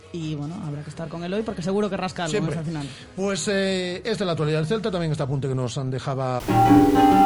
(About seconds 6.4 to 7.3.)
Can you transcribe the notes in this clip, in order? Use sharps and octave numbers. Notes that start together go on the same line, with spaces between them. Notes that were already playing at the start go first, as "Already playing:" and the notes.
A#2 D#3 G3
G2 C#3 B4
C4 D4 G#4
G3